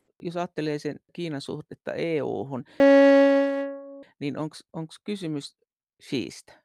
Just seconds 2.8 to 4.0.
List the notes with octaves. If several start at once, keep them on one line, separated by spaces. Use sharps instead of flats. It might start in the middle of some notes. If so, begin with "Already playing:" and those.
Already playing: C#4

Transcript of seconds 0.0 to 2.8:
Jos ajattelee sen Kiinan suhdetta EU-hun,